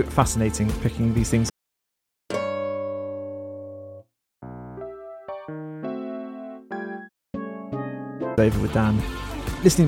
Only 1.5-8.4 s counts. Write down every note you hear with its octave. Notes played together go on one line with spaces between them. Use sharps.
G2 C#5
B1
G4 E5
D5 G5 A#5 C#6
D#3
A3 C4 F#4 E5
G3 A3 F4 G5 G#6
G3 A3 C#4 C#5
C3 C#4 D4 G#4 D#5
C4 E4 F4 A4 C5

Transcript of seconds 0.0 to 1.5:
fascinating picking these things